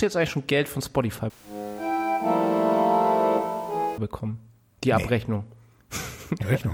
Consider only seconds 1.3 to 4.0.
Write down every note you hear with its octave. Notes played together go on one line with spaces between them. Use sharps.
G#2
E4 G5
F3 G3 A3 A#3 E4 A4
E3 G#4